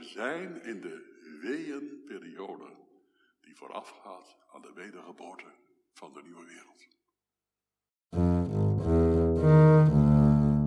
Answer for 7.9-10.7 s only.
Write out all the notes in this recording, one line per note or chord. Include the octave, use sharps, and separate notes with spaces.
F2
G#1
E2
D#3
D2